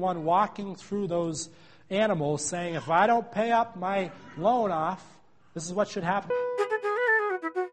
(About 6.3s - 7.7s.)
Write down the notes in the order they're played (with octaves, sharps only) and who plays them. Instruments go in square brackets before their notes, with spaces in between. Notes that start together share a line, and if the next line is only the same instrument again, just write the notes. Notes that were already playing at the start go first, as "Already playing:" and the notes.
Already playing: [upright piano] B4
[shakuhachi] G#4
A4
G#4
B4
A4
G#4
F#4
E4
F#4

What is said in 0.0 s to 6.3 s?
one walking through those animals saying, if I don't pay up my loan off, this is what should happen